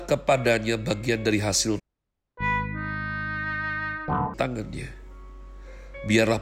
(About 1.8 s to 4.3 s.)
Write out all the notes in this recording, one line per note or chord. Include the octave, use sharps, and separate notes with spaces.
G#1 B4
D#4
D#1 F#2 B2 D3 A3 B3